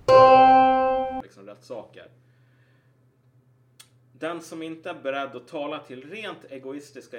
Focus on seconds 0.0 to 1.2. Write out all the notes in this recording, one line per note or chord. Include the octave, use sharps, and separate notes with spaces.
C4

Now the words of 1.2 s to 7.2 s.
liksom rätt saker. Den som inte är beredd att tala till rent egoistiska